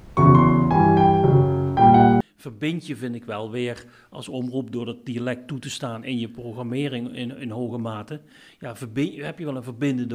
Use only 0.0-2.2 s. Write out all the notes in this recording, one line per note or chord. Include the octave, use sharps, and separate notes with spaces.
E2 C#3 F#3 C#6
C6
G2 E3 G3 G#5
G5
F#2 C#3 F#3
A#2 G3 G5
F#5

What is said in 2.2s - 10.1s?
verbind je, vind ik wel, weer als omroep door dat dialect toe te staan in je programmering in, in hoge mate. Ja, verbind, heb je wel een verbindende